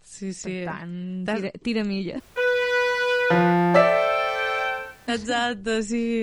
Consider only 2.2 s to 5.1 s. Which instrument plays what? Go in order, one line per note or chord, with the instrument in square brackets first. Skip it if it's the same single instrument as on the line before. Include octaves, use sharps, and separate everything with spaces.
[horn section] B4
[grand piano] F3
[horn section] A4 C5 G5 [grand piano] D5 E5 B6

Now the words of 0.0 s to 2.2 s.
sí, sí. Per tant, tira, tira milles.